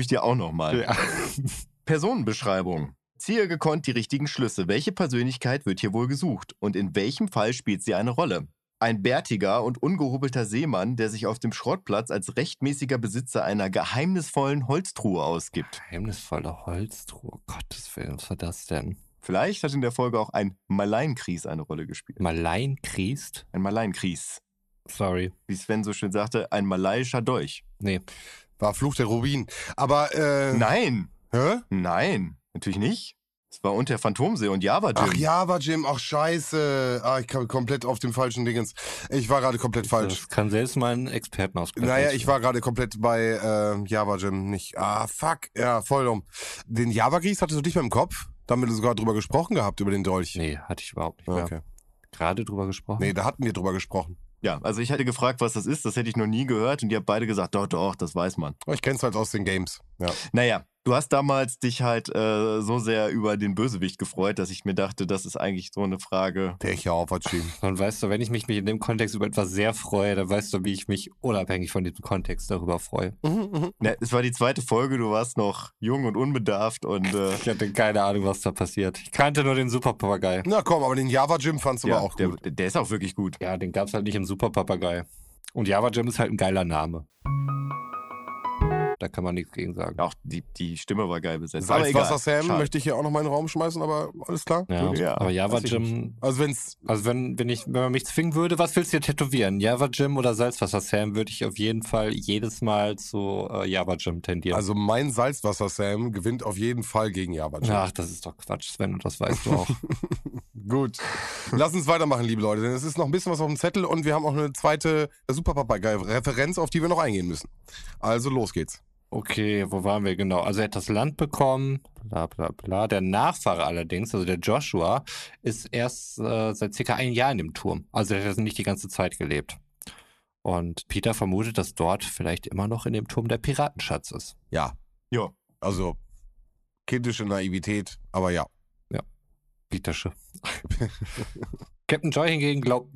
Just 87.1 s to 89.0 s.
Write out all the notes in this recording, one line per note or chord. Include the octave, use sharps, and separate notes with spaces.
C#3 C#6
D#6
C#6
D#6
C#6
C#6
B5
D#3 G#4
F#4
G#4